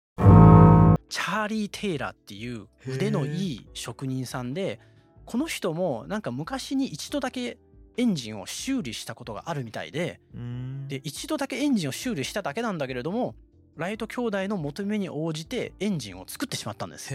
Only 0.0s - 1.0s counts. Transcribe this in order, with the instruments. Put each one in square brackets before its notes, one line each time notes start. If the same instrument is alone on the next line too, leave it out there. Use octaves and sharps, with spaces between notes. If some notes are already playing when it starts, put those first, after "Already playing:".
[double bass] A1 G2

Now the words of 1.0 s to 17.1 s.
チャーリー・テイラーっていう腕のいい職人さんで、この人もなんか昔に一度だけエンジンを修理したことがあるみたいで、で、一度だけエンジンを修理しただけなんだけれども、ライト兄弟の求めに応じてエンジンを作ってしまったんです。